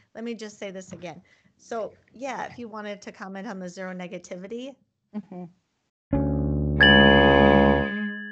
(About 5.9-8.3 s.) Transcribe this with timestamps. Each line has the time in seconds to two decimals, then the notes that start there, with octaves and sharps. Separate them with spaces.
6.13 D2 C#4
6.81 C#2 G#3 G#6 A6 F#7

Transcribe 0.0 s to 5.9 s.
let me just say this again. So yeah, if you wanted to comment on the zero negativity. Mm-hmm.